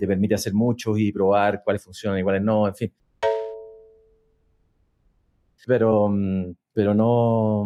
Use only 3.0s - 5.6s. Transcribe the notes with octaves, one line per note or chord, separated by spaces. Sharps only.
A4 C#5 E5 A#5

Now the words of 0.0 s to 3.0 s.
te permite hacer muchos y probar cuáles funcionan y cuáles no, en fin.